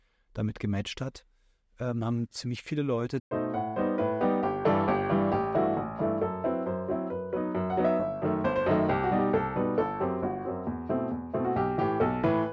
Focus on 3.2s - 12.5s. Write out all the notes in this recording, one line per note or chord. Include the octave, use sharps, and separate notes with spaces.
B2 A3 D#4 C5
A2 F#5
G3 B3 D#4 C5
A2 B4
G3 B3 D#4 G4
G1 G4
G2 E3 G3 A4
G1 G4
G2 E3 G3
A1 G4
G2 E3 A3 E4 F#4
A1
G2 E3 A3 E4
F#2 A4
F#3 C4 E4 B4
F#2 C5
F#3 C4 E4
F#2 B4
F#3 B3 D#4 B4
F#2
F#5
F#3 B3 D#4
E5
G1
F#2 D#3 A3
G1 C5
C5
F#2 D#3 A3 D#5
C2 G4
F#4
B2 G3 D#4
G4
C2 A4
B2 G3 D#4 B4
G1 A4
F#2 F#3 C4 G4
G1 F#4
F#2 F#3 C4
E2
B2 A3 C4 E4
E2
B2 A3 C4 E4
F#4
B1 G4
A2 E3 G4
B1 A4
A2 E3 B4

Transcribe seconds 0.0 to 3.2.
damit gematcht hat, ähm, haben ziemlich viele Leute